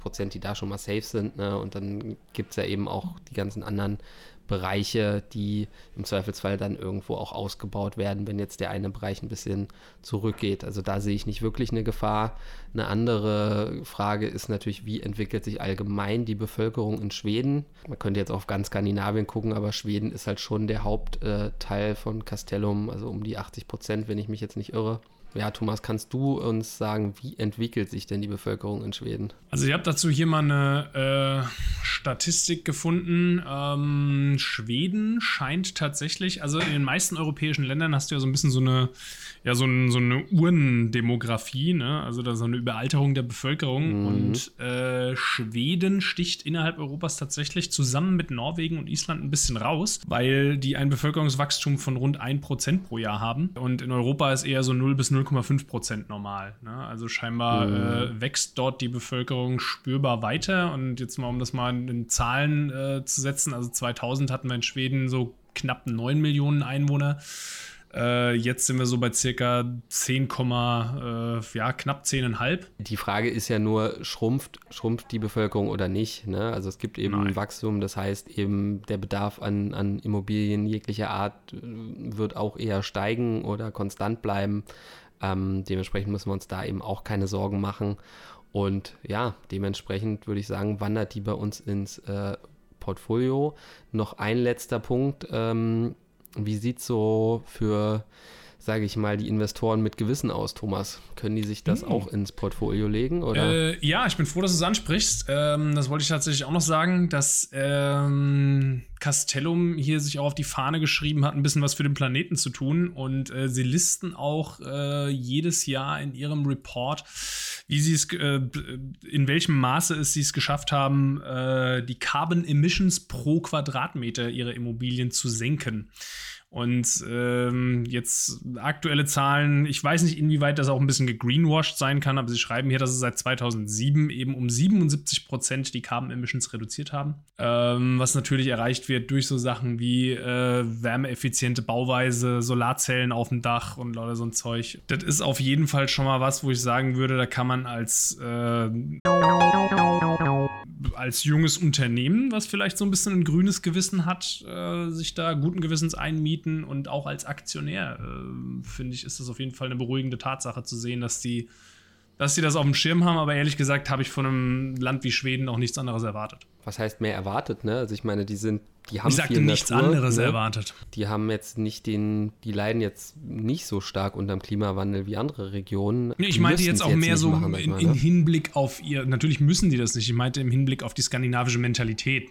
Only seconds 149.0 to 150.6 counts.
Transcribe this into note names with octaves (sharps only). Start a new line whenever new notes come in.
F3 C#5
E3 A#5
F3
G#5
G3
G3
F3 G#5
E3
E3
C#3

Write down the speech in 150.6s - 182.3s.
als junges Unternehmen, was vielleicht so ein bisschen ein grünes Gewissen hat, äh, sich da guten Gewissens einmieten und auch als Aktionär äh, finde ich, ist das auf jeden Fall eine beruhigende Tatsache zu sehen, dass die, dass sie das auf dem Schirm haben, aber ehrlich gesagt habe ich von einem Land wie Schweden auch nichts anderes erwartet. Was heißt mehr erwartet, ne? Also ich meine, die sind, die haben ich sagte nichts Natur, anderes ne? erwartet. Die haben jetzt nicht den, die leiden jetzt nicht so stark unter dem Klimawandel wie andere Regionen. Nee, ich meinte jetzt auch jetzt mehr so machen, in, in, Hinblick auf ihr, natürlich müssen die das nicht, ich meinte im Hinblick auf die skandinavische Mentalität.